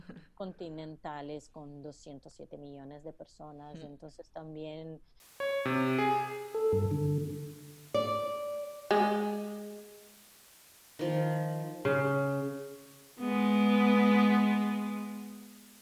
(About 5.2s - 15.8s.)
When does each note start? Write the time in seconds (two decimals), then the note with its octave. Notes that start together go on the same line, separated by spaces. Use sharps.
5.40 C#5
5.65 C3
5.98 G#4
6.54 A4
6.72 G2
6.91 D3
7.94 D5
8.91 G#3
10.99 D#3 F3
11.85 C#3
13.20 G#3 B3